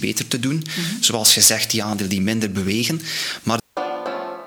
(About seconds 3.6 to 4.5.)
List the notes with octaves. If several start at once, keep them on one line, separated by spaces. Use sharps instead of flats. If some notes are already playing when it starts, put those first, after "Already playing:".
F3 B3 D4 F4
F3 A3 C#4 F4